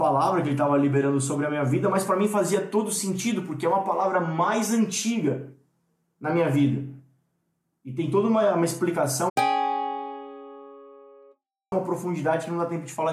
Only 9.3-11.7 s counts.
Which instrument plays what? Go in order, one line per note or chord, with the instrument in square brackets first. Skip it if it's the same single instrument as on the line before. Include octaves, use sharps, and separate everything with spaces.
[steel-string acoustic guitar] C#4 G#4 [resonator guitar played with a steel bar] G5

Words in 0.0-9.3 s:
palavra que ele estava liberando sobre a minha vida, mas para mim fazia todo sentido, porque é uma palavra mais antiga na minha vida. E tem toda uma, uma explicação,